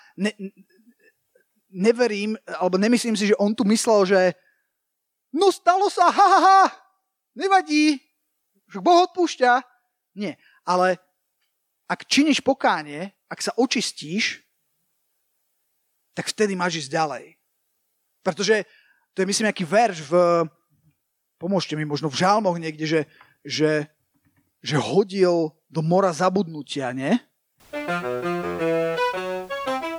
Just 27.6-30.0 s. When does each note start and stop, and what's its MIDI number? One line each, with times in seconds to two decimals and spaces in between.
27.74 27.84 62
27.88 27.98 53
28.02 28.18 47
28.23 28.39 53
28.42 28.56 41
28.59 28.95 52
28.96 29.09 71
29.14 29.41 54
29.50 29.65 73
29.66 29.76 60
29.81 29.93 64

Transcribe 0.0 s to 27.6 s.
Ne, neverím, alebo nemyslím si, že on tu myslel, že no stalo sa, ha, ha, ha, nevadí, že Boh odpúšťa. Nie, ale ak činíš pokánie, ak sa očistíš, tak vtedy máš ísť ďalej. Pretože to je myslím nejaký verš v, pomôžte mi, možno v žalmoch niekde, že, že, že hodil do mora zabudnutia, nie?